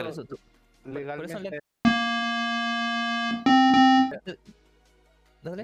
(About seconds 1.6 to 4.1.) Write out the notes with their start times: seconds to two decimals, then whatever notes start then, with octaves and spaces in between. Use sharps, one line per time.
1.85 A#3
3.46 C4
3.74 C4